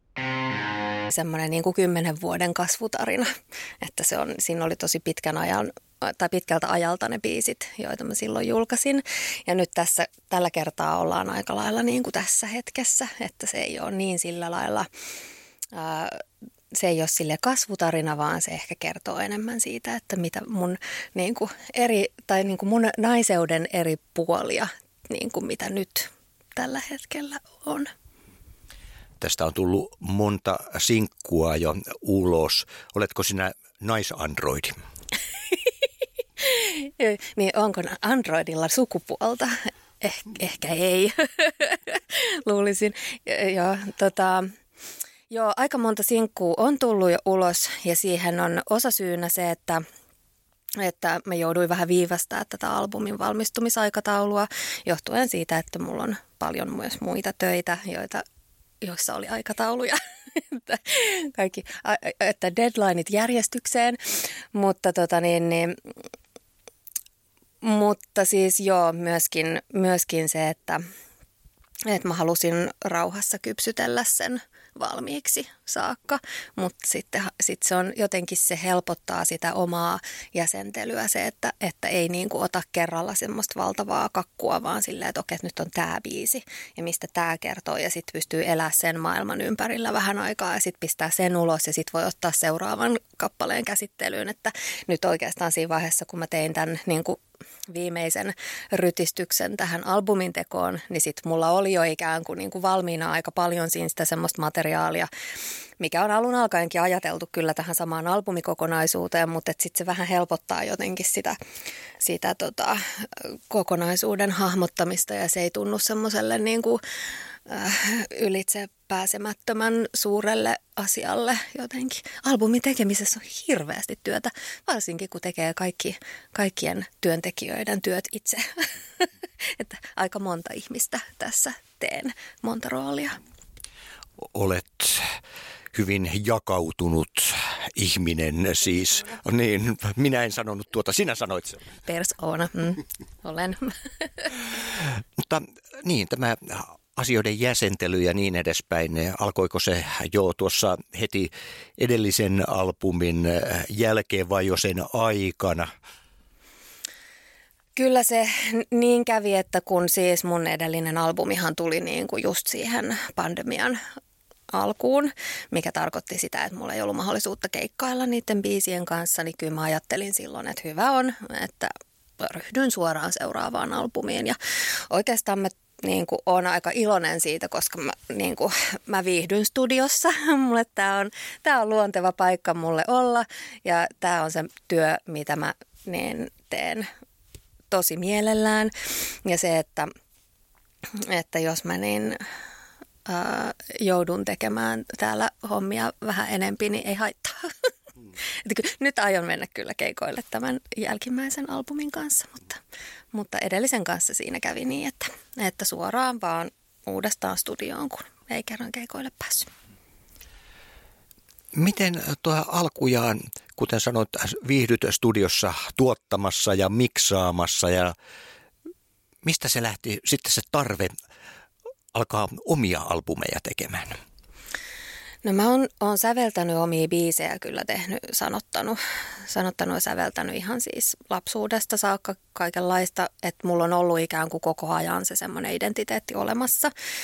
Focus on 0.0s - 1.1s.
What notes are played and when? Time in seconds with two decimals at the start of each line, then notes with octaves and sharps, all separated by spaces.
0.18 C3
0.51 G#2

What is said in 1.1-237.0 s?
semmoinen niin kuin kymmenen vuoden kasvutarina. Että se on, siinä oli tosi pitkän ajan tai pitkältä ajalta ne biisit, joita mä silloin julkaisin. Ja nyt tässä tällä kertaa ollaan aika lailla niin kuin tässä hetkessä, että se ei ole niin sillä lailla, ää, se ei ole sille kasvutarina, vaan se ehkä kertoo enemmän siitä, että mitä mun, niin kuin eri, tai niin kuin mun naiseuden eri puolia, niin kuin mitä nyt tällä hetkellä on. Tästä on tullut monta sinkkua jo ulos. Oletko sinä naisandroidi? niin onko Androidilla sukupuolta? Eh, ehkä ei, luulisin. Joo, tota, joo, aika monta sinkkuu on tullut jo ulos ja siihen on osa syynä se, että että mä jouduin vähän viivästää tätä albumin valmistumisaikataulua johtuen siitä, että mulla on paljon myös muita töitä, joita joissa oli aikatauluja, kaikki, että deadlineit järjestykseen, mutta tota niin, niin mutta siis joo, myöskin, myöskin se, että, että mä halusin rauhassa kypsytellä sen valmiiksi saakka, mutta sitten sit se on jotenkin se helpottaa sitä omaa jäsentelyä se, että, että ei niin kuin ota kerralla semmoista valtavaa kakkua, vaan silleen, että okei, nyt on tämä biisi ja mistä tämä kertoo. Ja sitten pystyy elää sen maailman ympärillä vähän aikaa ja sitten pistää sen ulos ja sitten voi ottaa seuraavan kappaleen käsittelyyn, että nyt oikeastaan siinä vaiheessa, kun mä tein tämän niin kuin viimeisen rytistyksen tähän albumin tekoon, niin sitten mulla oli jo ikään kuin, niin kuin valmiina aika paljon siinä sitä semmoista materiaalia, mikä on alun alkaenkin ajateltu kyllä tähän samaan albumikokonaisuuteen, mutta sitten se vähän helpottaa jotenkin sitä, sitä tota, kokonaisuuden hahmottamista ja se ei tunnu semmoiselle niin kuin, äh, ylitse pääsemättömän suurelle asialle jotenkin. Albumin tekemisessä on hirveästi työtä, varsinkin kun tekee kaikki, kaikkien työntekijöiden työt itse. että aika monta ihmistä tässä teen, monta roolia. Olet hyvin jakautunut ihminen siis. Niin, minä en sanonut tuota, sinä sanoit sen. Persoona, mm, olen. Mutta niin, tämä asioiden jäsentely ja niin edespäin, alkoiko se jo tuossa heti edellisen albumin jälkeen vai jo sen aikana? Kyllä se niin kävi, että kun siis mun edellinen albumihan tuli niin kuin just siihen pandemian alkuun, mikä tarkoitti sitä, että mulla ei ollut mahdollisuutta keikkailla niiden biisien kanssa, niin kyllä mä ajattelin silloin, että hyvä on, että ryhdyn suoraan seuraavaan albumiin. Ja oikeastaan mä niin kuin, olen aika iloinen siitä, koska mä, niin kuin, mä viihdyn studiossa. Mulle tämä on, tää on luonteva paikka mulle olla ja tämä on se työ, mitä mä niin, teen tosi mielellään. Ja se, että, että jos mä niin ää, joudun tekemään täällä hommia vähän enempi, niin ei haittaa. Mm. Nyt aion mennä kyllä keikoille tämän jälkimmäisen albumin kanssa, mutta, mutta edellisen kanssa siinä kävi niin, että, että suoraan vaan uudestaan studioon, kun ei kerran keikoille päässyt. Miten tuo alkujaan, kuten sanoit, viihdyt studiossa tuottamassa ja miksaamassa ja mistä se lähti sitten se tarve alkaa omia albumeja tekemään? No mä oon, oon säveltänyt omia biisejä kyllä tehnyt, sanottanut, sanottanut ja säveltänyt ihan siis lapsuudesta saakka kaikenlaista, että mulla on ollut ikään kuin koko ajan se semmoinen identiteetti olemassa,